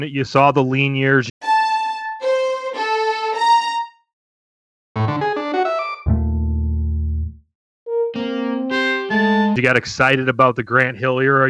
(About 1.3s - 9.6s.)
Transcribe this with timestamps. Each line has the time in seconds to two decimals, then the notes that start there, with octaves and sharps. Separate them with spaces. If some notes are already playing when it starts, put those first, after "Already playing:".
1.43 A5
2.22 C5
2.76 A4
3.36 A#5
4.96 A2
5.08 D3
5.21 G#4
5.36 D4
5.54 F#4
5.65 E5
5.79 D6
6.06 D#2 A#2 A3
7.87 A#4
8.16 A#3 C4
8.71 G4 C5
9.10 G#3 A3 A5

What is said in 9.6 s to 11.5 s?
You got excited about the Grant Hill era.